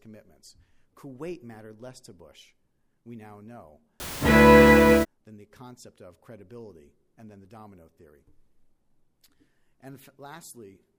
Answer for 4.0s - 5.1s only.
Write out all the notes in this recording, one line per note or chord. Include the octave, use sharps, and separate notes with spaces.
D2 E4 B4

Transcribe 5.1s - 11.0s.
than the concept of credibility and then the domino theory. And f- lastly,